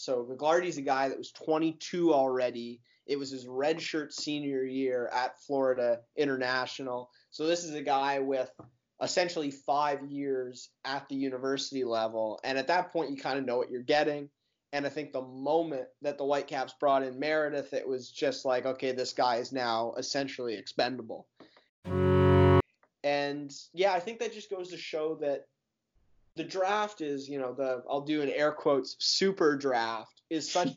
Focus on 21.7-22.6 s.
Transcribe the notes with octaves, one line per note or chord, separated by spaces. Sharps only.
F#2 C#3 F#3